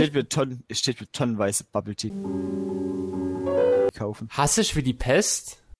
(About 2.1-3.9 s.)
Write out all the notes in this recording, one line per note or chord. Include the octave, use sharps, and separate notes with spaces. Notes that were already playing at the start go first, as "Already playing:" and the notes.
Already playing: G3
F#2
G3
F#2
F#2
F#2
F#2
C#5
F#2 B4
G4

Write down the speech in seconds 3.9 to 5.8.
kaufen. Hassisch wie die Pest.